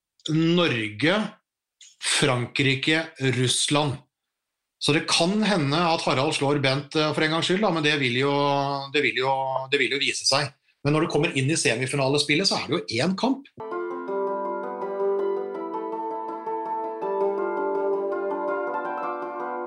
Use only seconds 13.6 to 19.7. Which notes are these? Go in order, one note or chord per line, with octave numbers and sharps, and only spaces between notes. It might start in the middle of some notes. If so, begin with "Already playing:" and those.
Already playing: A3 C4 B5 D6
F4
C4
G3
G3
F4
B3
G3 B5
G3
F4 B5
B3
E4 B5
A3
A3
E4
E4
A3
A3
E4
G3 A5
G3
F4
D4
G3
G3
F4
D4
F4 F5
B3
A5
B3 G5
E6
F4 D6
F4 D6
B3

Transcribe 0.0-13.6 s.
Norge, Frankrike, Russland. Så det kan hende at Harald slår Bent eh, for en gangs skyld, da, men det vil, jo, det, vil jo, det vil, jo, vise seg. Men når du kommer inn i semifinalespillet, så er det jo én kamp.